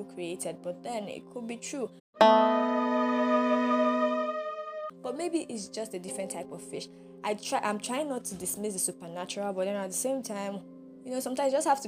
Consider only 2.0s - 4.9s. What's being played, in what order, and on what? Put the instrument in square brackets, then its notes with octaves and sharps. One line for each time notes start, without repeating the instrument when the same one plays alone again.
[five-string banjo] A3 [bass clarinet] B3 [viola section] D#5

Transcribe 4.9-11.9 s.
But maybe it's just a different type of fish. I try i'm trying not to dismiss the supernatural but then at the same time you know sometimes you just have to